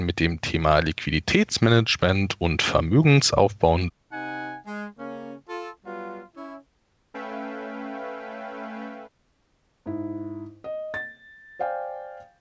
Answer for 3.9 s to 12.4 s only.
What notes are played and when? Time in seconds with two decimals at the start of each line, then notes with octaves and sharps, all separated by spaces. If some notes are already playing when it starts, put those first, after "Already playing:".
4.13 C3 D#4 F#5 G#5
4.67 G#3
4.99 C#3 A#3 C#4
5.49 F4 A4
5.85 F#3 G3 B3 F4
6.36 C#4 E4
7.14 A3 C#4 B4 E5 F5 G5
9.86 G#2 E4
10.64 D#5
10.94 A6
11.59 C5 D5 F5 G5 G#5